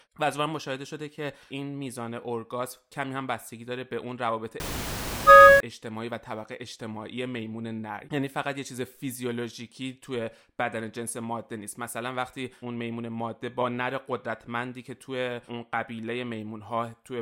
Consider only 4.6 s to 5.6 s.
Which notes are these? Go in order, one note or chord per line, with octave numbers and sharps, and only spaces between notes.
C#5 D#6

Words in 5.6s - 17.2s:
اجتماعی و طبقه اجتماعی میمون نر. یعنی فقط یه چیز فیزیولوژیکی توی بدن جنس ماده نیست. مثلا وقتی اون میمون ماده با نر قدرتمندی که توی اون قبیله میمون ها توی